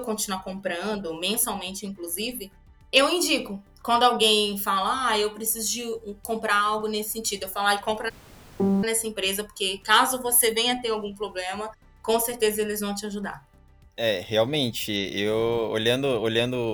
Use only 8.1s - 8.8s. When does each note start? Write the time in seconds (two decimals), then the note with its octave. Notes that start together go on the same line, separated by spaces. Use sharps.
8.60 G3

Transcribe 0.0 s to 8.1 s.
continuar comprando, mensalmente inclusive, eu indico. Quando alguém fala, ah, eu preciso de comprar algo nesse sentido, eu falo, ah, compra